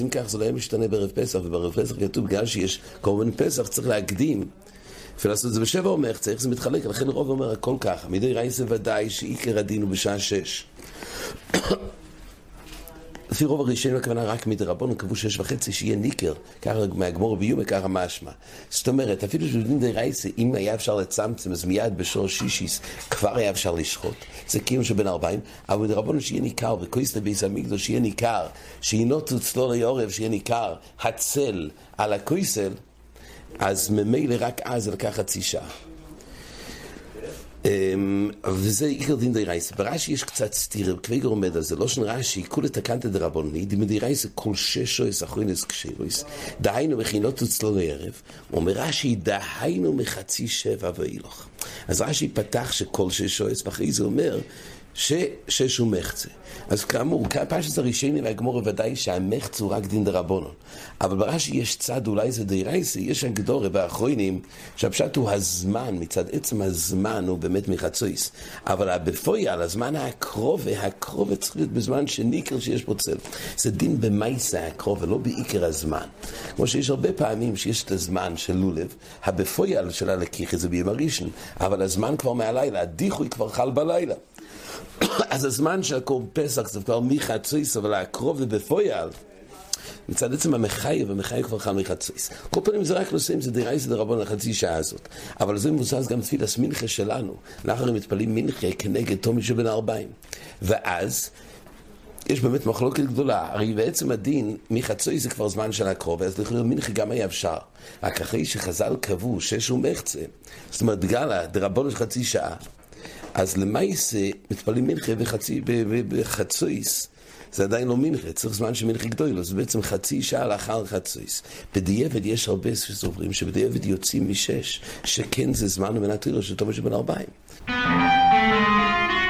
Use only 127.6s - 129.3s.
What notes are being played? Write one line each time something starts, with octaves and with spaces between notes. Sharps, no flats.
B3
F2
G5
A3
G#3
F4
F#4